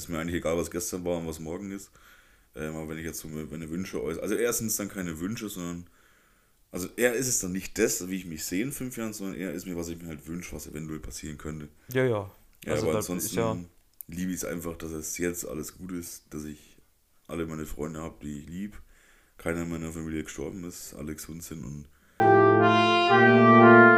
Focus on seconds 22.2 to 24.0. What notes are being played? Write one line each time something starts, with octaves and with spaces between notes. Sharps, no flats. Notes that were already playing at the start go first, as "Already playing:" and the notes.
Already playing: A2 F3 A3 G4
F4
A#2 A3 G4
F4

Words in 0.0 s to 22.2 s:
ist mir eigentlich egal, was gestern war und was morgen ist. Ähm, aber wenn ich jetzt so meine Wünsche äußere. Also erstens dann keine Wünsche, sondern. Also eher ist es dann nicht das, wie ich mich sehe in fünf Jahren, sondern eher ist mir, was ich mir halt wünsche, was eventuell passieren könnte. Ja, ja. Ja, Also aber ansonsten ja- liebe ich es einfach, dass es jetzt alles gut ist, dass ich alle meine Freunde habe, die ich liebe, keiner in meiner Familie gestorben ist, alle gesund sind und